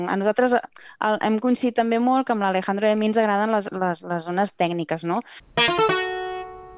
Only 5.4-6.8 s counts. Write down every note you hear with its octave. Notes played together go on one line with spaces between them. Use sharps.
A#3
F4
A4
F#4